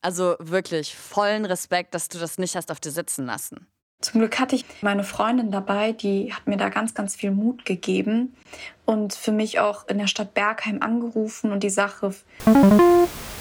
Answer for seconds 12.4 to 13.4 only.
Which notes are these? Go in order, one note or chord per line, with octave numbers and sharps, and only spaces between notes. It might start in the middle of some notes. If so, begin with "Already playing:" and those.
A3
C#4
G3
G#3
F4